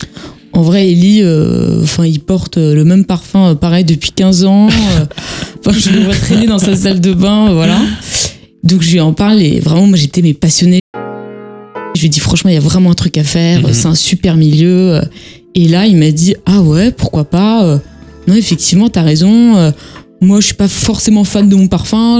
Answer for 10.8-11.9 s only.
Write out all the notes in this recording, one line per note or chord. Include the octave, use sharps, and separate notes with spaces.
B2 G#3 C#4 G#4 A#4
E3 G#3 A4 B4